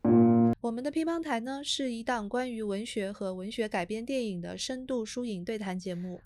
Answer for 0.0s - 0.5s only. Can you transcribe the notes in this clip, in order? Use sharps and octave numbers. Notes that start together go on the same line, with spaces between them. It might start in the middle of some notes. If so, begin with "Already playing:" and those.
A#2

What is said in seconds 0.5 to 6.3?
我们的《乒乓台》呢，是一档关于文学和文学改编电影的深度书影对谈节目。